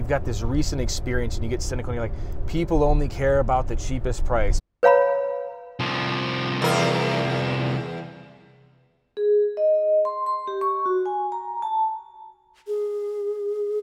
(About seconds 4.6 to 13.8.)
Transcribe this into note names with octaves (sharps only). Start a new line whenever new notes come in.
B4 C#5 F5 A#5 B5
C2 F3
E2 A#4
G#4
D#5
C6
C6
G4
C#6
F#4
G#5
A#5
A5
G#4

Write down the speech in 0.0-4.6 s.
You've got this recent experience, and you get cynical, and you're like, people only care about the cheapest price.